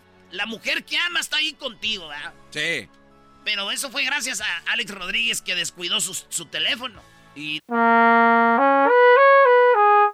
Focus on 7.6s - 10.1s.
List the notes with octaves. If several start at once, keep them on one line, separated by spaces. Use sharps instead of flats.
A#3
C#4
B4
C#5
B4
G#4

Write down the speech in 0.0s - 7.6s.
la mujer que ama está ahí contigo, ¿verdad? Sí. Pero eso fue gracias a Alex Rodríguez que descuidó su, su teléfono y